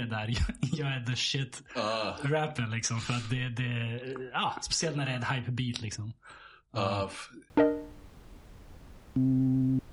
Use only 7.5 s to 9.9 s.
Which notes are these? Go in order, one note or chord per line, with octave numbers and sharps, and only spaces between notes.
D4 A#4 D#5
C3